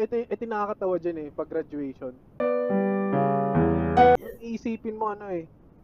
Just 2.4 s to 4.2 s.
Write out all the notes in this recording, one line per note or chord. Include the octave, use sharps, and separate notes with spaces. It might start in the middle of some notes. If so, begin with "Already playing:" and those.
Already playing: B3 D5
G3
C#3
E2
B3 F#5